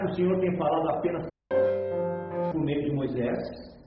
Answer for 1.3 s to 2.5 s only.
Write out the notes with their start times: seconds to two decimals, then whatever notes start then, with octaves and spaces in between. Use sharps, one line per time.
1.51 G2 C5
1.91 F3
2.31 F3